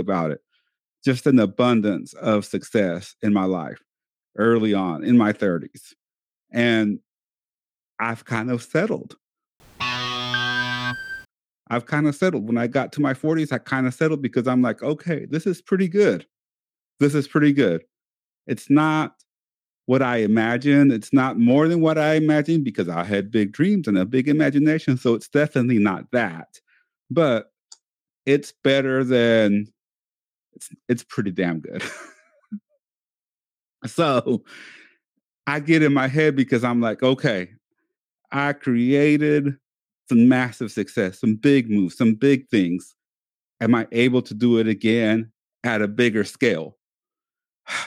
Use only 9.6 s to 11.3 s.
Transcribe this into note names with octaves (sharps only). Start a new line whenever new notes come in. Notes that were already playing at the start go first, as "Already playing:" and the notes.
B2
G6